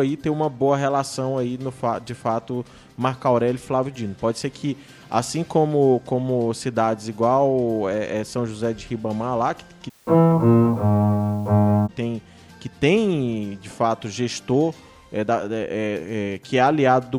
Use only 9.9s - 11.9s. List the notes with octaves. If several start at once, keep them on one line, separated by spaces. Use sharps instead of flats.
E3
A#2
G#2
G#2